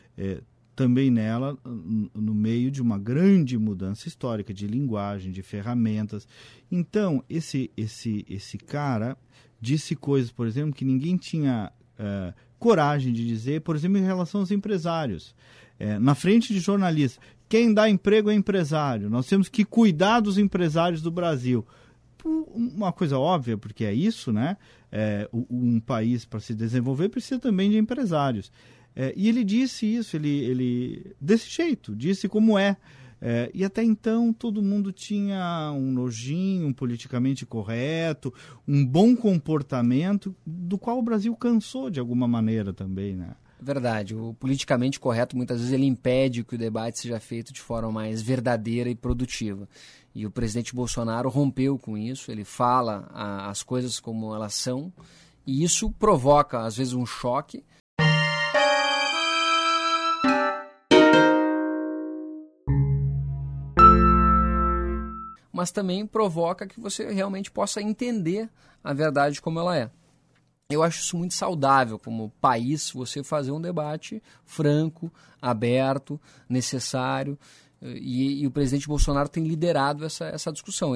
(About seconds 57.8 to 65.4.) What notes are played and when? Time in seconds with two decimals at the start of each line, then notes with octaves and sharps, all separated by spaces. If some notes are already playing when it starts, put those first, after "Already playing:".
57.99 D#3 D5 A#5 C6 F6 A#6
58.54 C#4 D4 C#5 D5 D#6 G6 D7
59.12 E4 E6
60.24 C4 D4 G4 D5 G#5
60.91 D#4 F#4 A#4 D#5
61.13 C5
62.68 C2 C#3
63.77 B1 F3 A3 E6